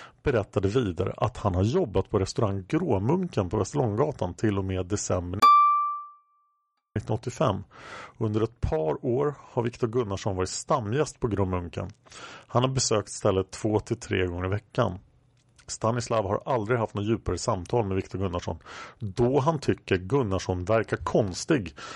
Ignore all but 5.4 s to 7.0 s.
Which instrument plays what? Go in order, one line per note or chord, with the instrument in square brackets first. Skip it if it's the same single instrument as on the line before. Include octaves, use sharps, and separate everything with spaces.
[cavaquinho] D6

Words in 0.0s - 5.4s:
berättade vidare att han har jobbat på restaurang Gråmunken på Västerlånggatan till och med december